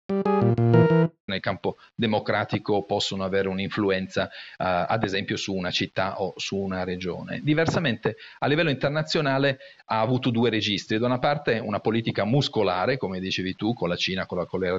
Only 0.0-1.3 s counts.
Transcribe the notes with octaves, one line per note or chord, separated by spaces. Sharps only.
G3
G3 G#4
A#2
A#2
E3 A#4
E3